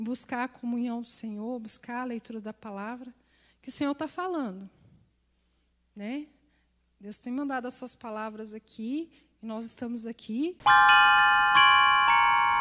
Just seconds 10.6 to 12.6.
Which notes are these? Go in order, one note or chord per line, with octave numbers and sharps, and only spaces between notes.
G#5 C6 D6 F6 G6 A6
D6 F6 A6 D#7 F#7
A6
C6 C#6 G#6 D7 F#7
A#5 C#7